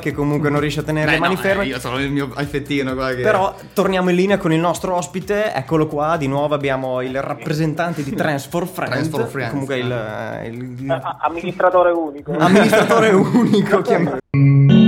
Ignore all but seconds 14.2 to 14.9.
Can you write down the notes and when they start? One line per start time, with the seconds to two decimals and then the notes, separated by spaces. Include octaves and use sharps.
14.34 C#3
14.69 F#3 A3